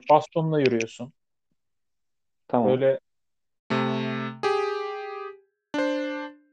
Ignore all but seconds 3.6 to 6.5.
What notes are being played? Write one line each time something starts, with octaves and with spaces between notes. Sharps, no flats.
C3 A3
G4 G#4
D4 C5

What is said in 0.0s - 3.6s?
Bastonla yürüyorsun. Tamam. Böyle